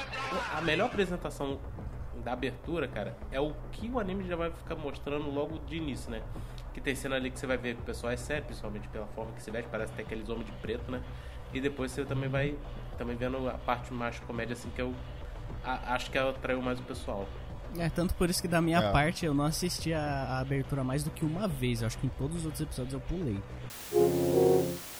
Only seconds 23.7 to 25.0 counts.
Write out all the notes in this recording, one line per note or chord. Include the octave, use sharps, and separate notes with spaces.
F2 C#3 F3 F4 G#4
F#4 A#4